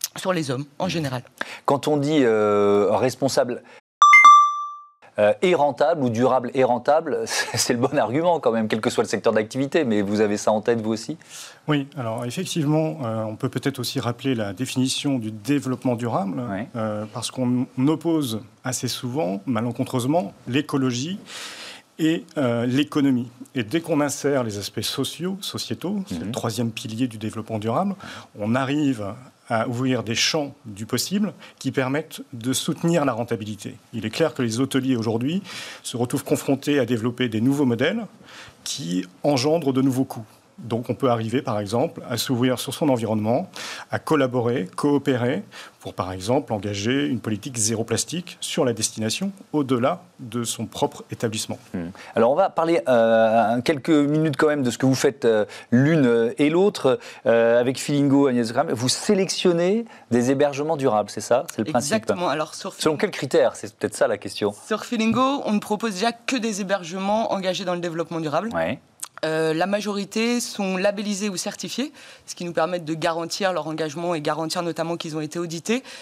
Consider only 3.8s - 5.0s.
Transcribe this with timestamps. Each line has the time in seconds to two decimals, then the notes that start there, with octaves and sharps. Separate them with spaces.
4.02 D6
4.13 C7
4.24 D6